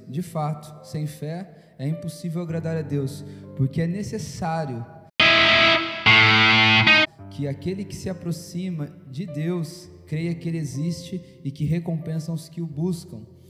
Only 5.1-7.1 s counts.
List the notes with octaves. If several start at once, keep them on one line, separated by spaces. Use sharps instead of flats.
E4 D#5
A2
D#4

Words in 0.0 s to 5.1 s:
De fato, sem fé é impossível agradar a Deus, porque é necessário